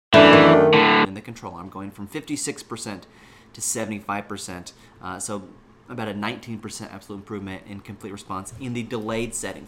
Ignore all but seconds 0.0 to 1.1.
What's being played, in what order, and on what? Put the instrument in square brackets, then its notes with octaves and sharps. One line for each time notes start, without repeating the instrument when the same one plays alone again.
[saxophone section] F#2 A3 D4 [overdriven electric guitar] E3 [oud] E4
[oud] D#3
[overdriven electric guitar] A2 D3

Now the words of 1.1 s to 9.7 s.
in the control arm, going from 56% to 75%. Uh, so about a 19% absolute improvement in complete response in the delayed setting.